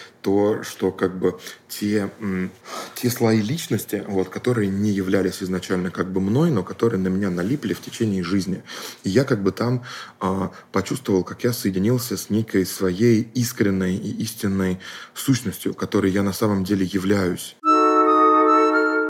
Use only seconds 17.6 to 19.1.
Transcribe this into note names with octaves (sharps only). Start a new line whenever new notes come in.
D#4 F#4 A4 E6
D#6
E6
F6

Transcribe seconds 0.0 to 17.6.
то, что как бы те, те слои личности, вот, которые не являлись изначально как бы мной, но которые на меня налипли в течение жизни. И я как бы там э, почувствовал, как я соединился с некой своей искренней и истинной сущностью, которой я на самом деле являюсь.